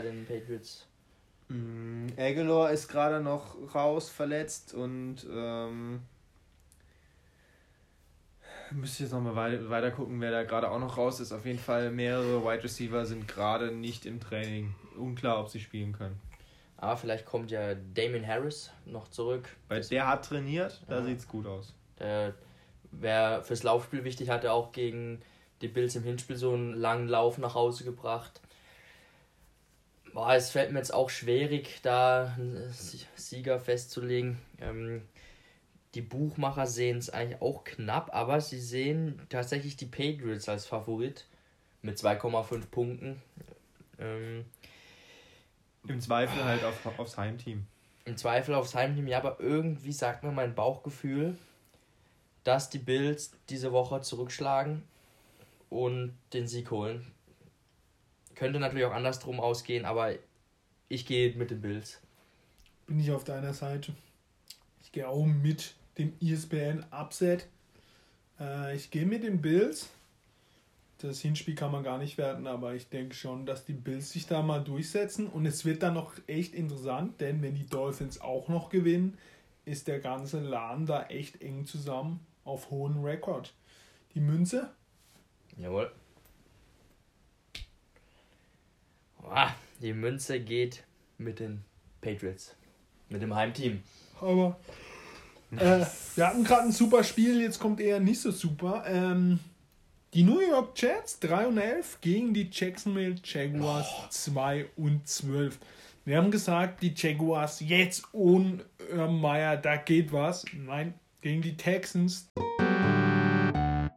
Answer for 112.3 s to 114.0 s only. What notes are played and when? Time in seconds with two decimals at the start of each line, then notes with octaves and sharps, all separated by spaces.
112.37 A#4 B4
112.59 F#3 G3 A3 B3
112.82 A2 D3
113.55 D2 F#5